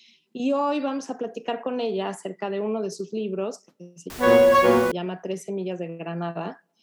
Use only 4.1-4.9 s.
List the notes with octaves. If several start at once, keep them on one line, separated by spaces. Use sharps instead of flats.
A#2 F#3 B3 C#5
C#5
A#2 F#3 B3 B4